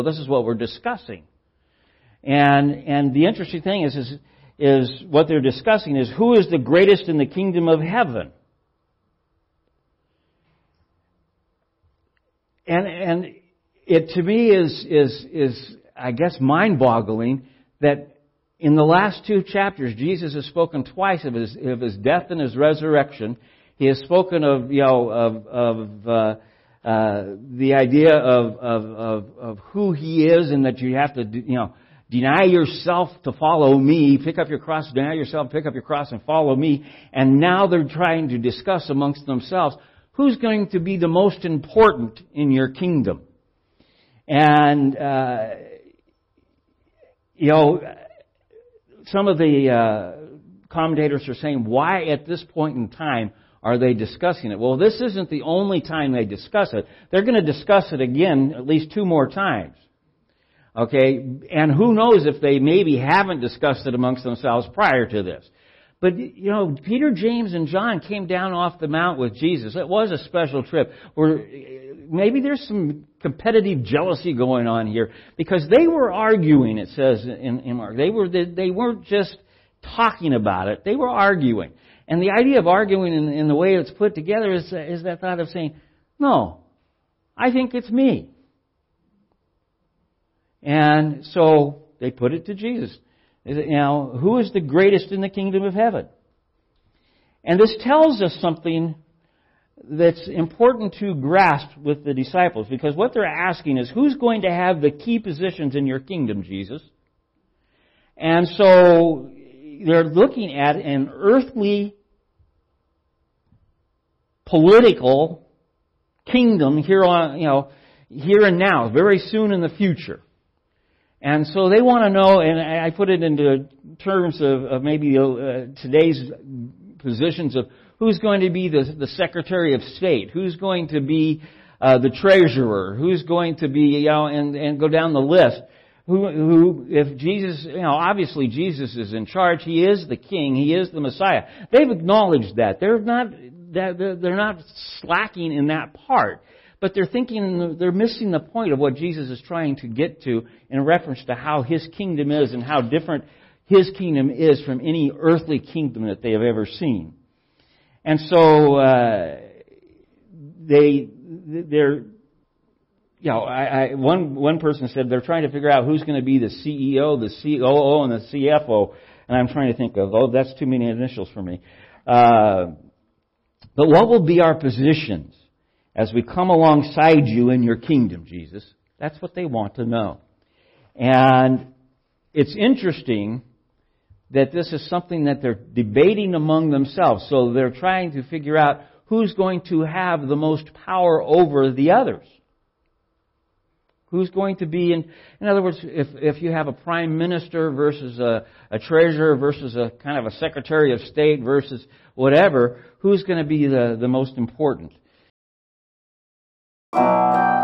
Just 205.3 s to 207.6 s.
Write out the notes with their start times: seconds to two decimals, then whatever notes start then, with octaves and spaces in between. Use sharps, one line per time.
206.93 B2 F#3 E4 D6
207.32 D5 D#5 G5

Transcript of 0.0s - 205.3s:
this is what we're discussing. And and the interesting thing is is is what they're discussing is who is the greatest in the kingdom of heaven. And and it to me is is is I guess, mind-boggling that in the last two chapters, Jesus has spoken twice of his, of his death and his resurrection. He has spoken of, you know, of, of uh, uh, the idea of, of, of, of who he is and that you have to, you know, deny yourself to follow me, pick up your cross, deny yourself, pick up your cross and follow me. And now they're trying to discuss amongst themselves who's going to be the most important in your kingdom. And, uh, you know, some of the uh, commentators are saying, why at this point in time are they discussing it? Well, this isn't the only time they discuss it. They're going to discuss it again at least two more times. Okay, and who knows if they maybe haven't discussed it amongst themselves prior to this. But, you know, Peter, James, and John came down off the mount with Jesus. It was a special trip. Where maybe there's some competitive jealousy going on here because they were arguing. It says in, in Mark they were they weren't just talking about it; they were arguing. And the idea of arguing in, in the way it's put together is is that thought of saying, "No, I think it's me." And so they put it to Jesus. Now, who is the greatest in the kingdom of heaven? And this tells us something that's important to grasp with the disciples because what they're asking is who's going to have the key positions in your kingdom, Jesus? And so they're looking at an earthly political kingdom here on, you know, here and now, very soon in the future. And so they want to know, and I put it into terms of, of maybe uh, today's positions of who's going to be the, the Secretary of State, who's going to be uh, the Treasurer, who's going to be, you know, and, and go down the list. Who, who, if Jesus, you know, obviously Jesus is in charge. He is the King. He is the Messiah. They've acknowledged that. They're not, they're not slacking in that part but they're thinking, they're missing the point of what Jesus is trying to get to in reference to how His kingdom is and how different His kingdom is from any earthly kingdom that they have ever seen. And so, uh, they, they're, you know, I, I, one, one person said they're trying to figure out who's going to be the CEO, the COO, and the CFO. And I'm trying to think of, oh, that's too many initials for me. Uh, but what will be our positions? as we come alongside you in your kingdom, Jesus. That's what they want to know. And it's interesting that this is something that they're debating among themselves. So they're trying to figure out who's going to have the most power over the others. Who's going to be in, in other words, if, if you have a prime minister versus a, a treasurer versus a kind of a secretary of state versus whatever, who's going to be the, the most important?